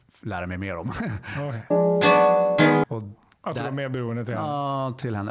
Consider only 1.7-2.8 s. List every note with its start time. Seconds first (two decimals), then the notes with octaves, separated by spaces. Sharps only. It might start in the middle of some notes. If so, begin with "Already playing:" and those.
Already playing: F3 G#3 D4
2.01 F#3 B3 D4 F#4
2.58 D#3 G#3 B3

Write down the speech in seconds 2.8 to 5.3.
och Att du där- var mer beroende till henne. Ja, till henne.